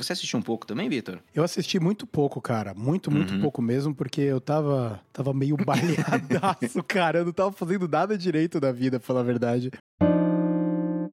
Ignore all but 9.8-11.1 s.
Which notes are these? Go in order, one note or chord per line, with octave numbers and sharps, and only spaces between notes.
F3 D4 D#4